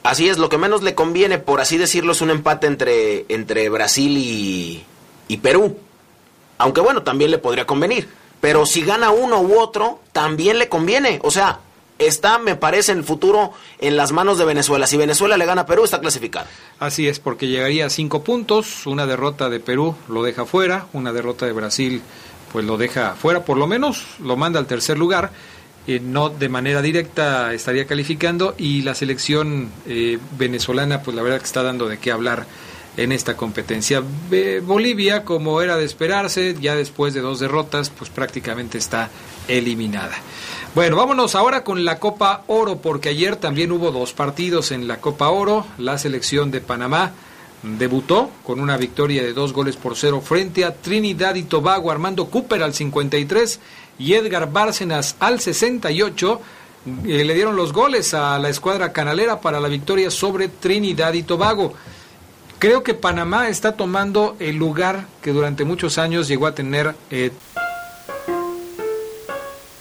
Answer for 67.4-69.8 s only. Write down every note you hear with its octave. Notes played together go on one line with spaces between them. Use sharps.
F5
C#5
F4
A4
C#5